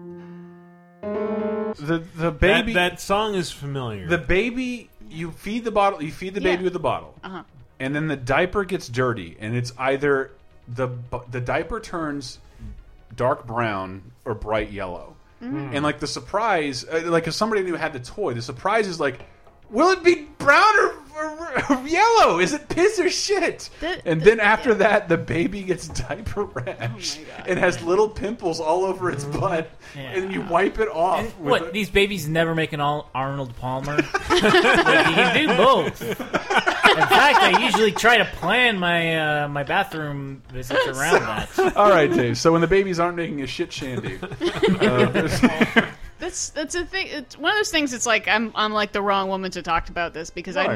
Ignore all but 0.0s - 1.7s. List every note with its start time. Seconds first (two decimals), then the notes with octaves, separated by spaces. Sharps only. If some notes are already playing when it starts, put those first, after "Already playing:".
Already playing: F3
1.03 G#3
1.14 A3
1.28 G#3
1.39 G#3